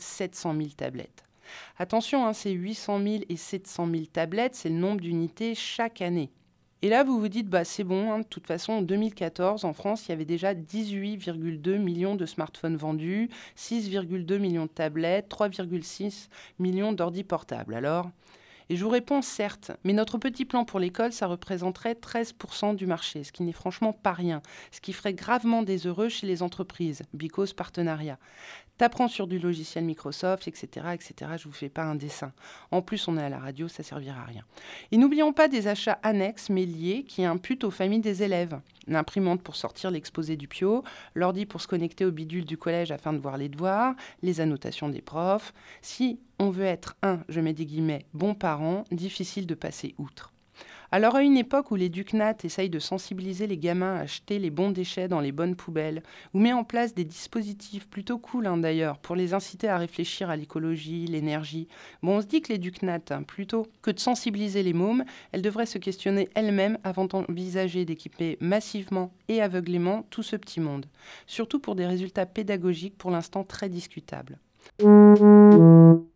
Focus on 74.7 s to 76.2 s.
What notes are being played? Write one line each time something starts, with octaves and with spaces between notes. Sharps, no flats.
G#3
G#3
E3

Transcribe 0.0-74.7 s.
700 000 tablettes. Attention, hein, c'est 800 000 et 700 000 tablettes, c'est le nombre d'unités chaque année. Et là, vous vous dites, bah, c'est bon, hein, de toute façon, en 2014, en France, il y avait déjà 18,2 millions de smartphones vendus, 6,2 millions de tablettes, 3,6 millions d'ordi portables. Alors, et je vous réponds certes, mais notre petit plan pour l'école, ça représenterait 13% du marché, ce qui n'est franchement pas rien, ce qui ferait gravement des heureux chez les entreprises, Bicos Partenariat. T'apprends sur du logiciel Microsoft, etc., etc. Je vous fais pas un dessin. En plus, on est à la radio, ça servira à rien. Et n'oublions pas des achats annexes mais liés qui imputent aux familles des élèves. L'imprimante pour sortir l'exposé du PIO, l'ordi pour se connecter au bidule du collège afin de voir les devoirs, les annotations des profs. Si on veut être un, je mets des guillemets, bon parent, difficile de passer outre. Alors à une époque où les Ducnat essayent de sensibiliser les gamins à jeter les bons déchets dans les bonnes poubelles, ou met en place des dispositifs plutôt cool hein, d'ailleurs pour les inciter à réfléchir à l'écologie, l'énergie, bon on se dit que les Ducnat, hein, plutôt que de sensibiliser les mômes, elles devraient se questionner elles-mêmes avant d'envisager d'équiper massivement et aveuglément tout ce petit monde, surtout pour des résultats pédagogiques pour l'instant très discutables.